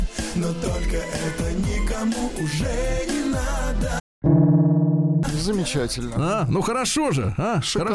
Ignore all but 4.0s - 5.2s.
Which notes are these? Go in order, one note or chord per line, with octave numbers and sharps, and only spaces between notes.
D3 E3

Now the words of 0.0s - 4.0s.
Но только это никому уже не надо